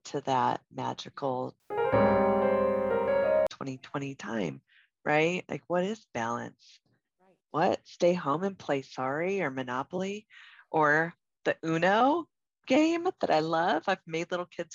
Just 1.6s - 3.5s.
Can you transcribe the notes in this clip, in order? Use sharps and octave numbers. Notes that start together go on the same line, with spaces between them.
G#4
A#4
C5
G#2 G3 C4 C#5
C5
A#4
C#5
D#5